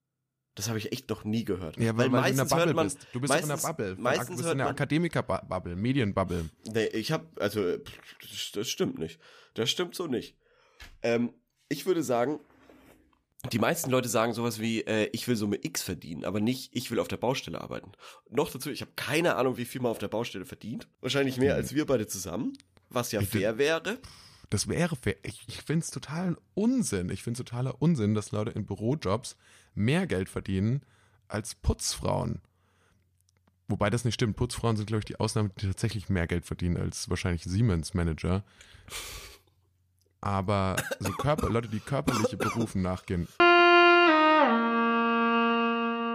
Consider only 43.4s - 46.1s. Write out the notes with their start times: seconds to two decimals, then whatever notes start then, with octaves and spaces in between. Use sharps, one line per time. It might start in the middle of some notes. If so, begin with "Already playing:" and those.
Already playing: F4
44.08 D#4
44.47 A#3